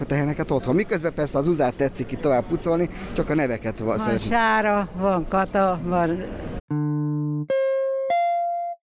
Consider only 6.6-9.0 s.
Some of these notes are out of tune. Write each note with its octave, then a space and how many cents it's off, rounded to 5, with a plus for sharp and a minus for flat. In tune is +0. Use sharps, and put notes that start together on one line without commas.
D3 +25
C5 +40
F5 -15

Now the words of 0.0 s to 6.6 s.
a teheneket otthon. Miközben persze az uzát tetszik itt tovább pucolni, csak a neveket van Van szeretik. sára, van kata, van